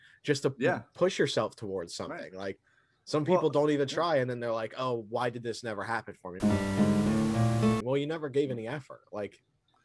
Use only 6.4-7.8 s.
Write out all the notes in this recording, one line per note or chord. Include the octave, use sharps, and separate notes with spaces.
G#2
G2 G3
G#2 D3
D#2 A2
A#2
A3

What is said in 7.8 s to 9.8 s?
Well, you never gave mm. any effort. Like